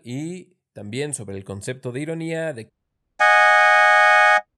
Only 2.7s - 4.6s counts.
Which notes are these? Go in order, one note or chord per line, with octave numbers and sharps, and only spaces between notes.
D#5 F#5 G#5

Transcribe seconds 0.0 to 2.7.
y también sobre el concepto de ironía de